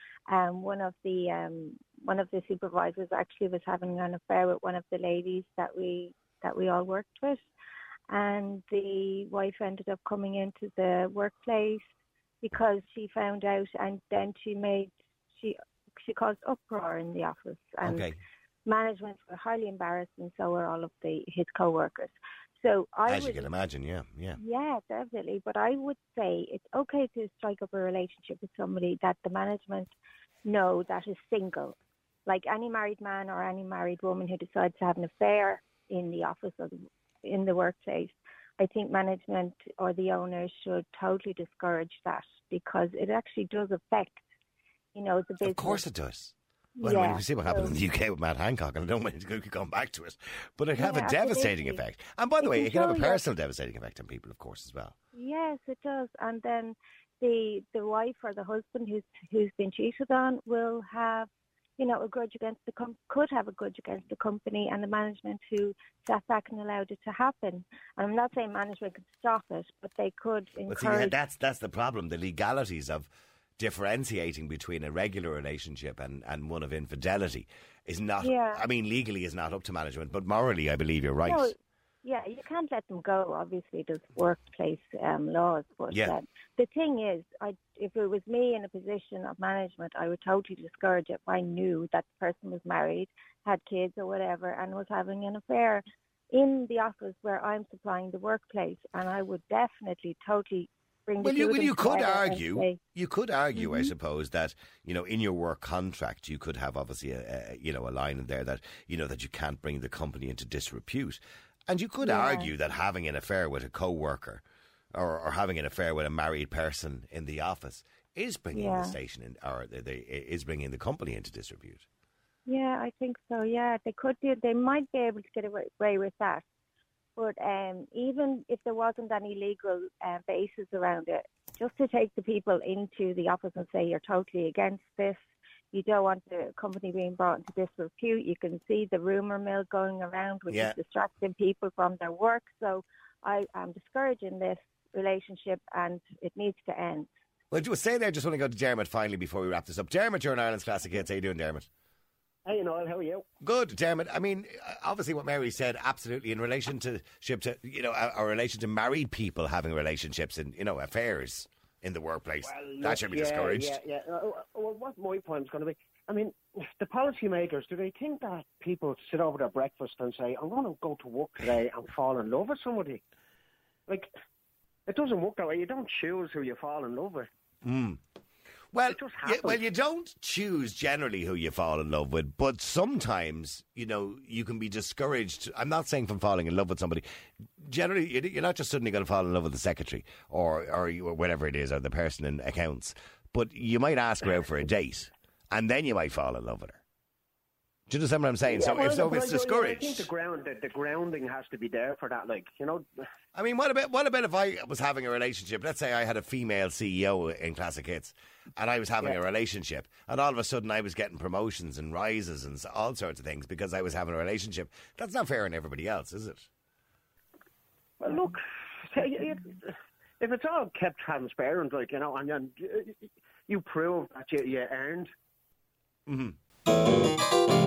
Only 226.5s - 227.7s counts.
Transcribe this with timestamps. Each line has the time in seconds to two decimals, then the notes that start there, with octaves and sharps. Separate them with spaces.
226.66 E2 A2 E4 D#6
226.86 D2 G2 A#2
227.04 D#3 D#4
227.18 C5 D5 D#5 G#5 B5 D6
227.31 F4 G4 B4 G5
227.48 A1 G#2 C3 D5 F5